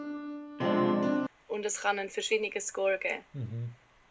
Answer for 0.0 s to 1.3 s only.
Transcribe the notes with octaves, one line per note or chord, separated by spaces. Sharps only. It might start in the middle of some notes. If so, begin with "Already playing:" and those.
Already playing: D4
C3 F3 G#3 C4 D4
D4